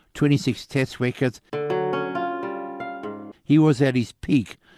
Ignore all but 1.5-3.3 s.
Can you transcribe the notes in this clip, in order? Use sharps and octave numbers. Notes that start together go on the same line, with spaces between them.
D3
F#3
C#4
F4
G3
F5
G#2